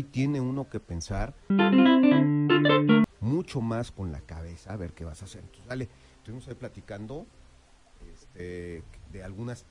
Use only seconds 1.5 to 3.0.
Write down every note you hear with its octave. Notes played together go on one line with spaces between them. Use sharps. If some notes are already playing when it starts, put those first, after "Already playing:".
Already playing: G3
F4 A4
C4
F4
E4
D4
D3 E4
D3 F4 A4
D5
A4 C5
A3 A#4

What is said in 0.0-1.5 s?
tiene uno que pensar